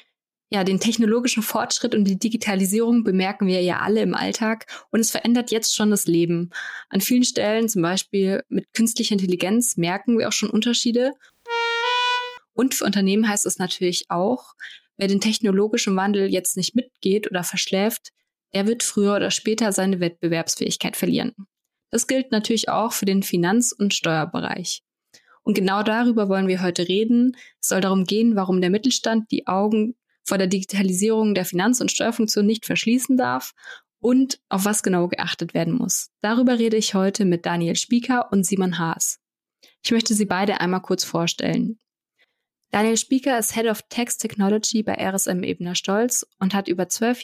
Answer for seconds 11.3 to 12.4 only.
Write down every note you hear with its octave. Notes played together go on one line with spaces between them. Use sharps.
A#4
B4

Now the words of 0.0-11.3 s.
Ja, den technologischen Fortschritt und die Digitalisierung bemerken wir ja alle im Alltag und es verändert jetzt schon das Leben. An vielen Stellen, zum Beispiel mit künstlicher Intelligenz, merken wir auch schon Unterschiede